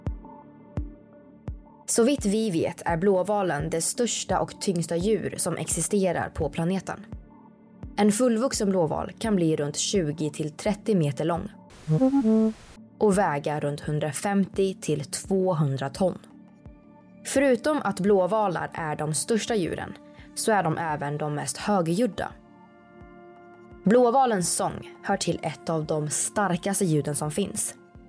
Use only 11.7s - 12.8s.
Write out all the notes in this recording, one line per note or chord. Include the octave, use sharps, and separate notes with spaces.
D#3
C4
C#4
A3